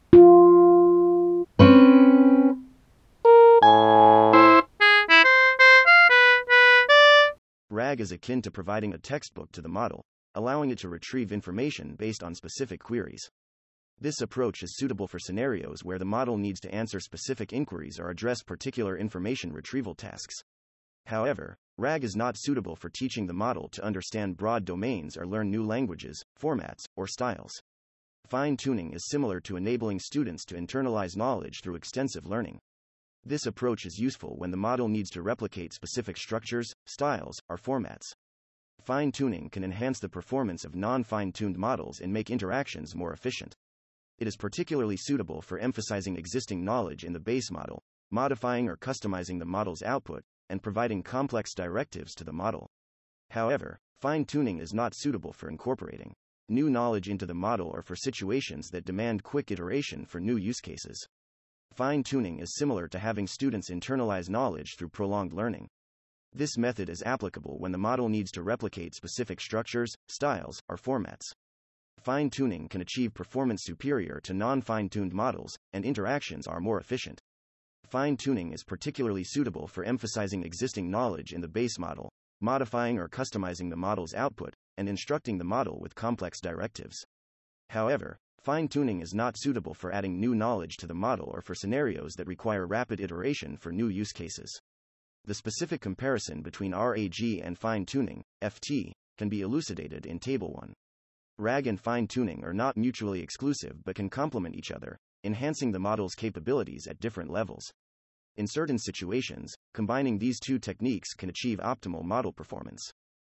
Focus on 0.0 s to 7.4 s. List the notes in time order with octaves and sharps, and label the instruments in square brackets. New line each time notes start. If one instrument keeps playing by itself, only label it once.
[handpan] F4
[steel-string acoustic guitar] C4 C#4 B4
[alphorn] A#4
[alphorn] A2 [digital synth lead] G#5
[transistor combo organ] E4 C5
[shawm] G#4
E4
C5
C5
F5
B4
B4
D5